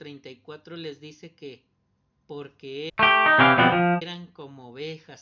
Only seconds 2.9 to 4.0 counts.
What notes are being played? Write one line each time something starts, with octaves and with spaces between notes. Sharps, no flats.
A3 G4
D#4
C3 E3 C#4 G4 F5
B2 F3 G3 B3 C4
F3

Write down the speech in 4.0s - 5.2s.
eran como ovejas